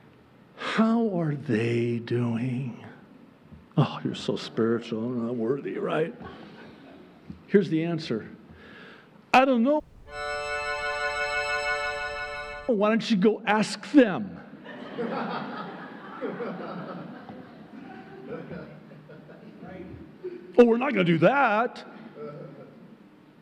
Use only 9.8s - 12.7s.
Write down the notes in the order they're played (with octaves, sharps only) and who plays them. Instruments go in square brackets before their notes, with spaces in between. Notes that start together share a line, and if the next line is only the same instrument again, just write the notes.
[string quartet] A4 D5 F#5 C6 E6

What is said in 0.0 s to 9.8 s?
How are they doing? Oh, you're so spiritual and worthy, right? Here's the answer I don't know.